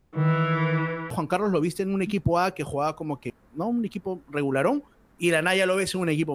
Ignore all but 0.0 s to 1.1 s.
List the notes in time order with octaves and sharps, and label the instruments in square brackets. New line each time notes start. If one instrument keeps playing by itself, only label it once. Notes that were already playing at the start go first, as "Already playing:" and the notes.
[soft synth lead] D#3 [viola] E3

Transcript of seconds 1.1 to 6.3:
Juan Carlos lo viste en un equipo A que jugaba como que, no, un equipo regularón, y la Naya lo ves en un equipo